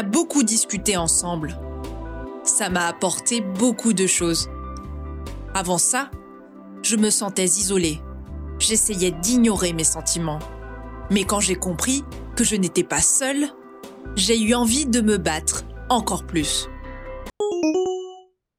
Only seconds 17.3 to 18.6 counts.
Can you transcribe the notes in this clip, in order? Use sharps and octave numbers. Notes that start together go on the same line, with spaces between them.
G#4
F4
D#4
F#4
F#4